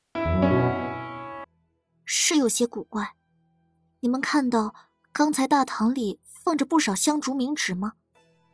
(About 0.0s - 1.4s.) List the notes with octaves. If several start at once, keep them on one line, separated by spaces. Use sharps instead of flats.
E4
E2
F#2
C#4
B2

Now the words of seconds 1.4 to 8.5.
是有些古怪。你们看到刚才大堂里放着不少香烛冥纸吗